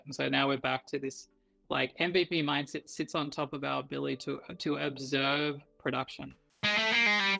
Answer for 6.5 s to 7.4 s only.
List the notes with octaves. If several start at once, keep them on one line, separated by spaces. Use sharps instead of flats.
G#3
A3
A#3
G#3
G3